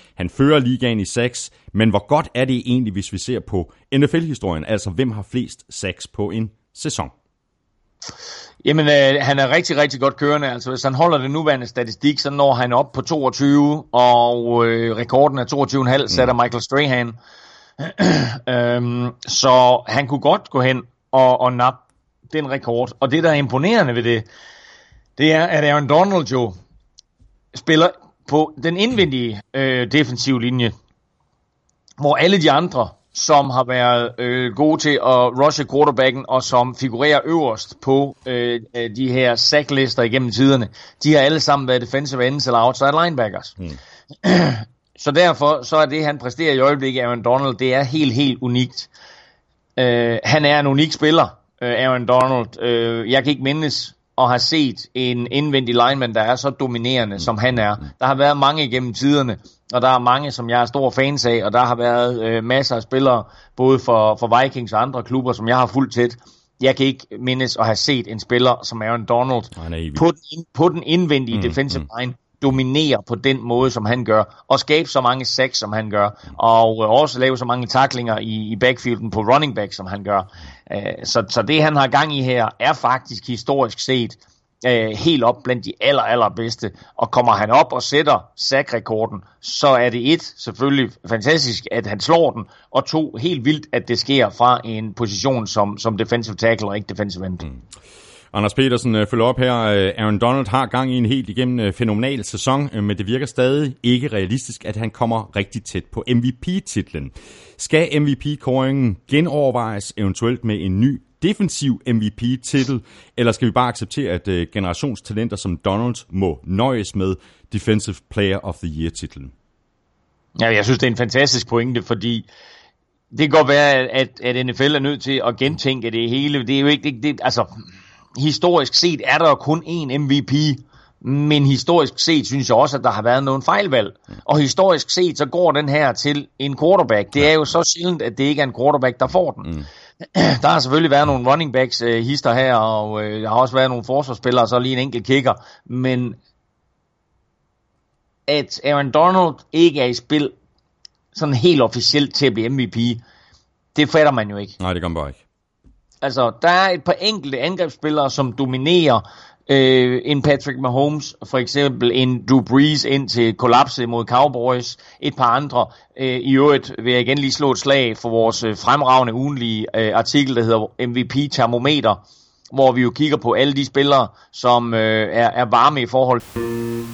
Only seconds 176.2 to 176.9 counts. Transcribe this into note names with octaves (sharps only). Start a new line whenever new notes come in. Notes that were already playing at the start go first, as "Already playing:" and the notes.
A#2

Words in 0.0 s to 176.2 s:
Han fører ligaen i sacks, men hvor godt er det egentlig, hvis vi ser på NFL-historien, altså hvem har flest sacks på en sæson? Jamen, øh, han er rigtig, rigtig godt kørende. Altså, hvis han holder den nuværende statistik, så når han op på 22, og øh, rekorden er 22,5, mm. sætter Michael Strahan. øhm, så han kunne godt gå hen og, og nappe den rekord. Og det, der er imponerende ved det, det er, at Aaron Donald jo spiller på den indvendige øh, defensive linje, hvor alle de andre som har været øh, gode til at rushe quarterbacken, og som figurerer øverst på øh, øh, de her sacklister igennem tiderne, de har alle sammen været defensive ends eller outside linebackers. Mm. så derfor så er det, han præsterer i øjeblikket, Aaron Donald, det er helt, helt unikt. Øh, han er en unik spiller, øh, Aaron Donald. Øh, jeg kan ikke mindes at have set en indvendig lineman, der er så dominerende, som han er. Der har været mange igennem tiderne, og der er mange, som jeg er stor fans af, og der har været øh, masser af spillere, både for, for Vikings og andre klubber, som jeg har fulgt tæt. Jeg kan ikke mindes at have set en spiller som Aaron Donald på den, på den indvendige mm, defensive mm. line dominere på den måde, som han gør, og skabe så mange sacks, som han gør, og øh, også lave så mange taklinger i, i backfielden på running back, som han gør. Øh, så, så det, han har gang i her, er faktisk historisk set øh, helt op blandt de aller, allerbedste. Og kommer han op og sætter sackrekorden, så er det et, selvfølgelig fantastisk, at han slår den, og to, helt vildt, at det sker fra en position som, som defensive tackle og ikke defensive end. Mm. Anders Petersen øh, følger op her. Øh, Aaron Donald har gang i en helt igennem fenomenal fænomenal sæson, men det virker stadig ikke realistisk, at han kommer rigtig tæt på MVP-titlen. Skal MVP-koringen genovervejes eventuelt med en ny defensiv MVP-titel, eller skal vi bare acceptere, at generationstalenter som Donald må nøjes med Defensive Player of the Year-titlen? Ja, jeg synes, det er en fantastisk pointe, fordi det kan godt være, at, at NFL er nødt til at gentænke det hele. Det er jo ikke, det, det, altså, historisk set er der kun én MVP, men historisk set synes jeg også, at der har været nogle fejlvalg. Og historisk set, så går den her til en quarterback. Det er jo så sjældent, at det ikke er en quarterback, der får den. Mm. Der har selvfølgelig været nogle running backs øh, hister her, og øh, der har også været nogle forsvarsspillere, og så lige en enkelt kicker. Men at Aaron Donald ikke er i spil sådan helt officielt til at blive MVP, det fatter man jo ikke. Nej, det gør man bare ikke. Altså, der er et par enkelte angrebsspillere, som dominerer øh, en Patrick Mahomes, for eksempel en Drew Brees ind til kollapse mod Cowboys, et par andre. Øh, I øvrigt vil jeg igen lige slå et slag for vores øh, fremragende ugenlige øh, artikel, der hedder MVP Thermometer, hvor vi jo kigger på alle de spillere, som øh, er, er varme i forhold